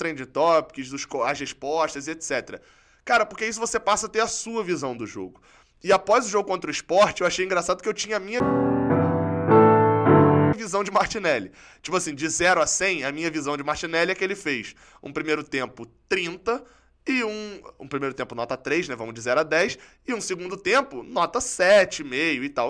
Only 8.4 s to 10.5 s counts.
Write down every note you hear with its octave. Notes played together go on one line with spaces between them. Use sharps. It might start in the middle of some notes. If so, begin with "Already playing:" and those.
Already playing: E2 B2 G3 C#4
G2 E3 B3 E4
A2 E3 A3 D4 A4
G2 D3 F#3 A3 E4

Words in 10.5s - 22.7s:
visão de Martinelli. Tipo assim, de 0 a 100, a minha visão de Martinelli é que ele fez um primeiro tempo 30, e um, um primeiro tempo nota 3, né, vamos de 0 a 10, e um segundo tempo nota 7,5 e tal.